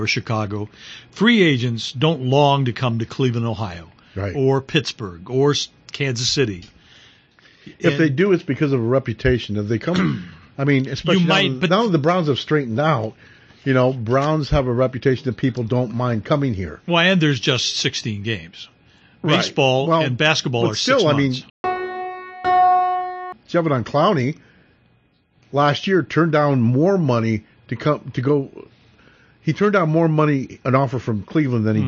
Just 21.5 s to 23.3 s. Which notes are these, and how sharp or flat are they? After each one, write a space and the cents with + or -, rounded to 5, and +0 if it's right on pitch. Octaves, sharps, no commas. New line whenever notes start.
F#4 -10
F#4 -25